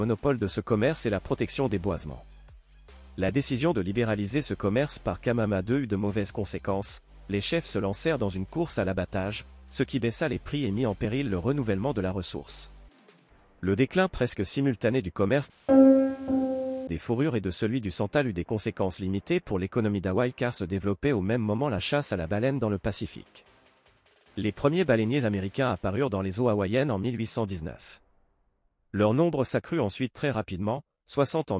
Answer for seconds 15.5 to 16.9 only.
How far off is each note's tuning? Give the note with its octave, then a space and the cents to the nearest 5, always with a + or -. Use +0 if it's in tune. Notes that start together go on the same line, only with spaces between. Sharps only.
C4 +40
C4 +0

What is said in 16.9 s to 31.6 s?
des fourrures et de celui du santal eut des conséquences limitées pour l'économie d'Hawaï car se développait au même moment la chasse à la baleine dans le Pacifique. Les premiers baleiniers américains apparurent dans les eaux hawaïennes en 1819. Leur nombre s'accrut ensuite très rapidement, 60 en